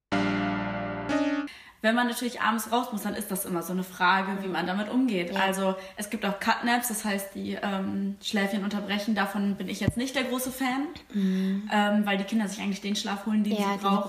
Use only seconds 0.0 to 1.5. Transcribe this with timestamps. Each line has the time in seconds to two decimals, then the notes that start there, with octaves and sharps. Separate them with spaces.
0.12 A#1 G3 D4 F5
1.09 C#4 D4 D#5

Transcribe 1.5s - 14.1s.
Wenn man natürlich abends raus muss, dann ist das immer so eine Frage, wie man damit umgeht. Also es gibt auch Cutnaps, das heißt die ähm, Schläfchen unterbrechen. Davon bin ich jetzt nicht der große Fan, ähm, weil die Kinder sich eigentlich den Schlaf holen, den Ja, sie brauchen.